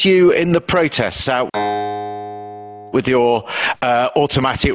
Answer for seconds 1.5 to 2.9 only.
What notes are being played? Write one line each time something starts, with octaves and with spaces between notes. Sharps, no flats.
G#2